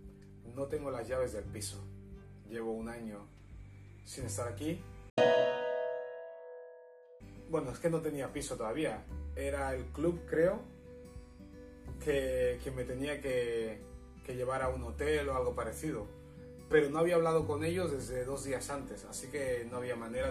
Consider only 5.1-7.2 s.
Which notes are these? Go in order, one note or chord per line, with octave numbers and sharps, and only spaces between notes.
B4 C#5 D#5 E5 F#5 A#5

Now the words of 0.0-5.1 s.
No tengo las llaves del piso. Llevo un año sin estar aquí